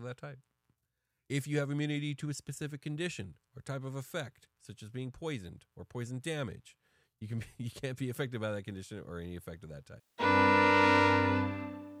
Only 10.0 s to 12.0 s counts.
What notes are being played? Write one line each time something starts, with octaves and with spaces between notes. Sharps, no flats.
G2 C4 D4 A#4 B4 A5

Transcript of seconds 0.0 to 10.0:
that type. If you have immunity to a specific condition or type of effect, such as being poisoned or poison damage, you can you can't be affected by that condition or any effect of that type.